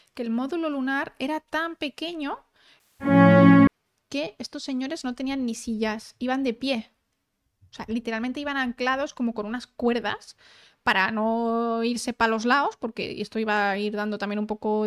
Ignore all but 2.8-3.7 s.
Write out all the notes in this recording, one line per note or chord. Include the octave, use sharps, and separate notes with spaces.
A2 F3 C#4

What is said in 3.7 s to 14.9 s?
que estos señores no tenían ni sillas, iban de pie. O sea, literalmente iban anclados como con unas cuerdas para no irse para los lados, porque esto iba a ir dando también un poco